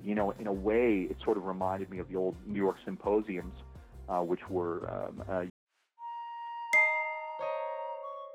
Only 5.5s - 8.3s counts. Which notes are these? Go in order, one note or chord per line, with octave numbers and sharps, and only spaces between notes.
A#5
D#5 A5 C7
C5 C#5 D#5
C#6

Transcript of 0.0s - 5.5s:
you know, in a way, it sort of reminded me of the old New York symposiums, which were, um,